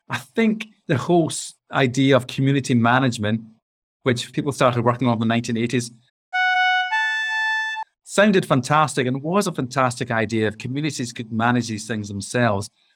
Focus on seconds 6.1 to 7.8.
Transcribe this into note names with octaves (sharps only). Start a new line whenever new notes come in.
F#5
F#5
A5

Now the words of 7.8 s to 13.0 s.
sounded fantastic and was a fantastic idea if communities could manage these things themselves.